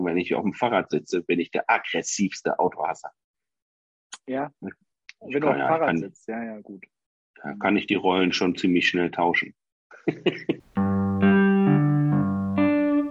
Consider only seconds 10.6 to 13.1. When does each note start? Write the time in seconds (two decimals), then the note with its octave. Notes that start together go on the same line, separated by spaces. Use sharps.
10.77 G2
11.22 G3
11.67 D3
12.12 G2
12.58 D4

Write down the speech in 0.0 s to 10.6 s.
wenn ich auf dem Fahrrad sitze, bin ich der aggressivste Autohasser. Ja. wenn du auf dem Fahrrad kann, sitzt, ja, ja, gut. Da kann ich die Rollen schon ziemlich schnell tauschen.